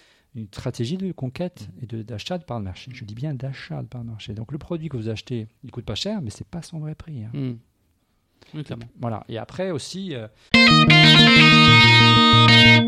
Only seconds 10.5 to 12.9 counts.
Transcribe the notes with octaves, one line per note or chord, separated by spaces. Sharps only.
A#3 C5
D#3 D#5
D#3 F4
A#3 D#4
A#3 F4
C4
D#3 D#4
A#3
A#2
A#2
A#3
A#3
A#2
A#3 D#4
A#2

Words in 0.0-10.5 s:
une stratégie de conquête et de- d'achat de, part de marché. Je dis bien d'achat de part de marché. Donc le produit que vous achetez, il coûte pas cher, mais c'est pas son vrai prix. hein. Mhm. Oui, clairement. Voilà. Et après aussi, euh,